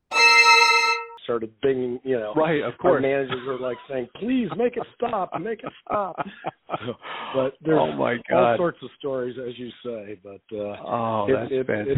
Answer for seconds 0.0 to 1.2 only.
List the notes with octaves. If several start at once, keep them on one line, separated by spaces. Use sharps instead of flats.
A#4 E6 C7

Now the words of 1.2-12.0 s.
started binging you know Right, of our course. managers were like saying please make it stop make it stop but there's oh my God. all sorts of stories as you say but uh oh, that's it- fantastic.